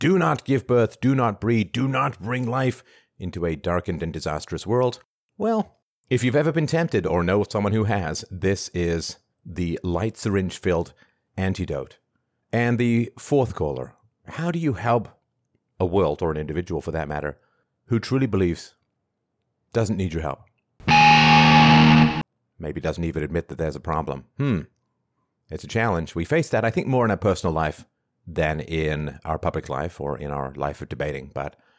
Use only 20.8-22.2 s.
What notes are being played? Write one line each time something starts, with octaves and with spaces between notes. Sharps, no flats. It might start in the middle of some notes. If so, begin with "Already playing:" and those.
D#2 G#5